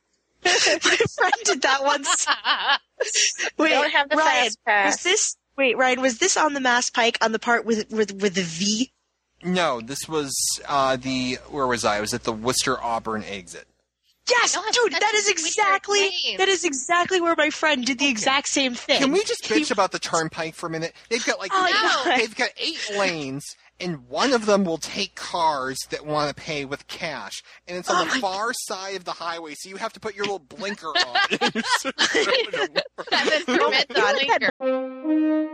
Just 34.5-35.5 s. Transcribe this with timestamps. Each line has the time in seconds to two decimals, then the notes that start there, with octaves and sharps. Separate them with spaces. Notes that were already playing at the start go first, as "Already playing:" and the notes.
34.61 C4
35.04 D#4